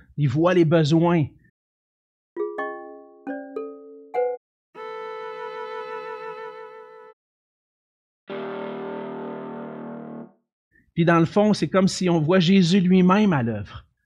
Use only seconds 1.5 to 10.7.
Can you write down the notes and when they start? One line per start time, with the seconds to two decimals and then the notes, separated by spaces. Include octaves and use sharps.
2.37 F4 G#4
2.58 C#4 D#5 G5 C#6
3.27 C#4 C5 D5
3.56 A4
4.14 B4 C5 F#5 G#5
4.75 A4 B4
8.30 D#2 G3